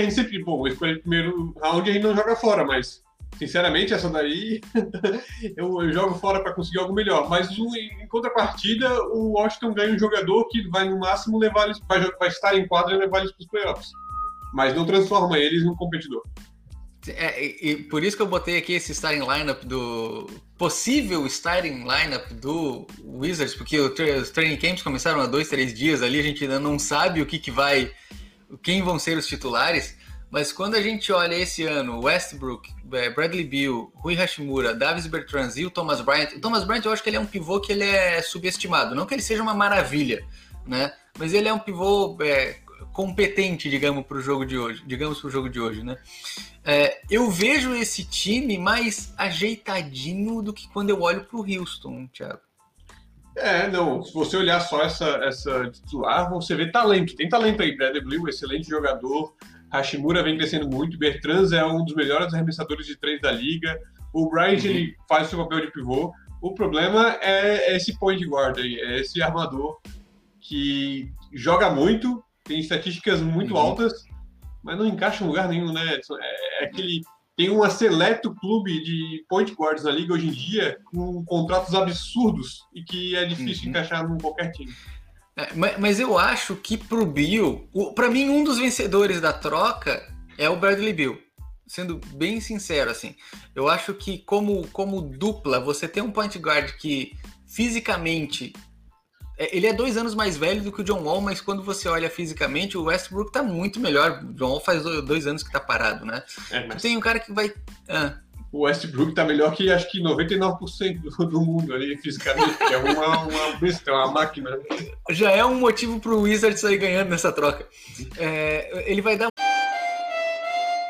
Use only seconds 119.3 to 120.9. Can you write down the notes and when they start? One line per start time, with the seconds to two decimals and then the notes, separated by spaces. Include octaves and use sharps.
119.39 G5
119.75 F5
120.11 E5
120.46 F5